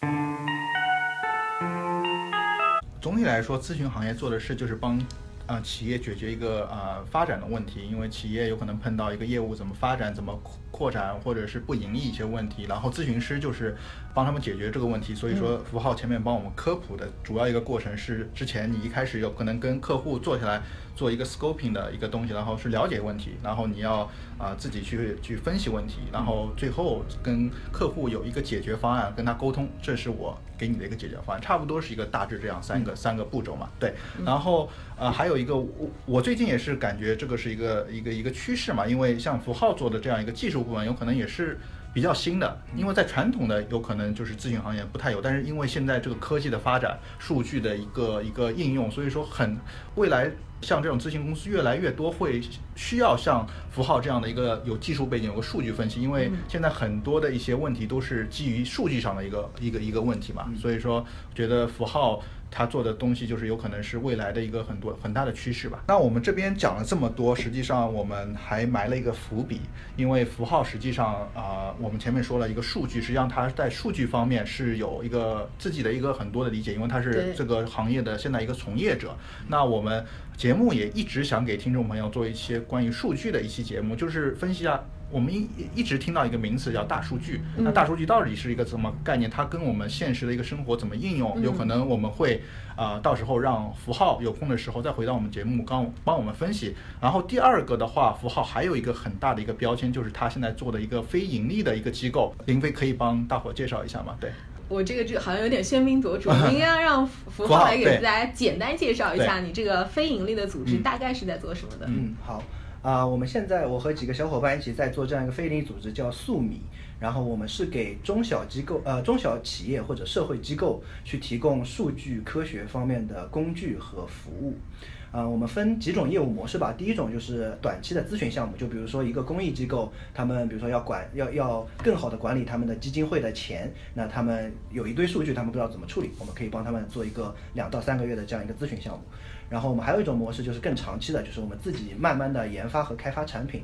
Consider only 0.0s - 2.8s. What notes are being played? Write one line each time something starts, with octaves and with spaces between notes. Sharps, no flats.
D3
A#5
F#5
A4
F3
A#5
G#4
E5